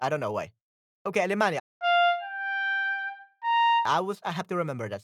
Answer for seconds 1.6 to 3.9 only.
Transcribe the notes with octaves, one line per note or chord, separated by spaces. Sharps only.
F5
G5
A#5